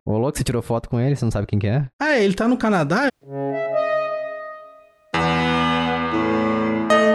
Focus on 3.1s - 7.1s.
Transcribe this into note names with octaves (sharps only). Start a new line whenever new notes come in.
C#3
E5
D#5
E2 B3
A2
A3 D#5